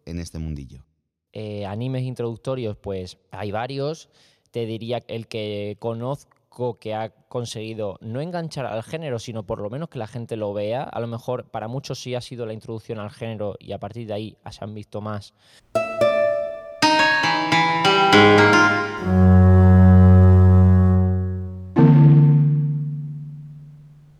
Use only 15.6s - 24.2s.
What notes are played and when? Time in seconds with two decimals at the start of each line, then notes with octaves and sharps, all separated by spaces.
15.75 E5
16.01 D5
16.82 D#4
16.99 C#5
17.23 E3
17.52 E3
17.85 G3
18.13 G#2
18.38 A#3
18.53 F4
19.01 F#2 F#3
21.76 D3 E3 A#3 C4 E4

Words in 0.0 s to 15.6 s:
en este mundillo? Eh, animes introductorios, pues hay varios. Te diría el que conozco que ha conseguido no enganchar al género, sino por lo menos que la gente lo vea. A lo mejor para muchos sí ha sido la introducción al género y a partir de ahí se han visto más,